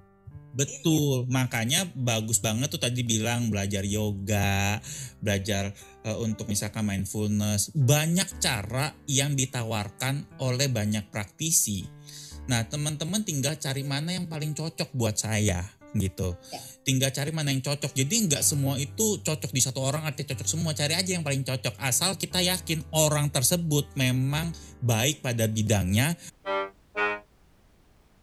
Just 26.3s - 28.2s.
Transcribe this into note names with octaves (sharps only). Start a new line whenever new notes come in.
G2 G3
G#2 G#3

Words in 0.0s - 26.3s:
Betul, makanya bagus banget tuh tadi bilang belajar yoga, belajar eh, untuk misalkan mindfulness, banyak cara yang ditawarkan oleh banyak praktisi. Nah, teman-teman tinggal cari mana yang paling cocok buat saya gitu. Ya. Tinggal cari mana yang cocok. Jadi nggak semua itu cocok di satu orang artinya cocok semua. Cari aja yang paling cocok. Asal kita yakin orang tersebut memang baik pada bidangnya,